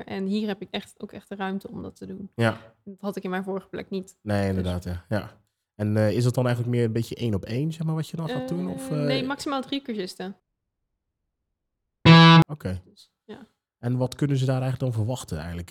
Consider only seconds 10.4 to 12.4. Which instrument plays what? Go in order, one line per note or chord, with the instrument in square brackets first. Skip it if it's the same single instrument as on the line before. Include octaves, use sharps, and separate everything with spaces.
[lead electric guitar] E3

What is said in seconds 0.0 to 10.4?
En hier heb ik echt ook echt de ruimte om dat te doen. Ja, Dat had ik in mijn vorige plek niet. nee, inderdaad, ja. ja. En eh, is het dan eigenlijk meer een beetje één op één, zeg maar, wat je dan gaat doen? Of, Eh, eh, nee, maximaal drie cursisten.